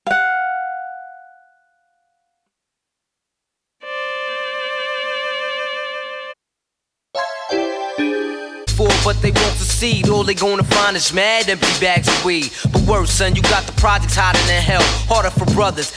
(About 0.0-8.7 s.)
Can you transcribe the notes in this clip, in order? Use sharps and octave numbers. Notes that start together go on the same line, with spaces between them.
F5 F#5
C5 D5
C#5 E5 F5 A5 C6 G#6
E4 G4 C5 D5 G5
D4 G#4 G6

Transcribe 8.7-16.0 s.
for, but they won't succeed. All they gonna find is mad empty bags of weed. But worse, son, you got the projects hotter than hell. Harder for brothers